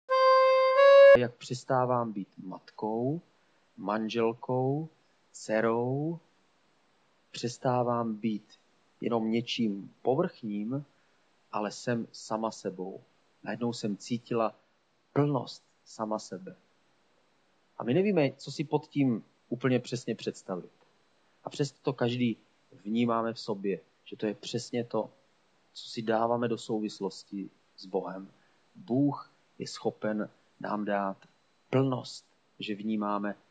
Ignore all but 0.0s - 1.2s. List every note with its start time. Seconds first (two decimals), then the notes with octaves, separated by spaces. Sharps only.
0.10 C5
0.77 C#5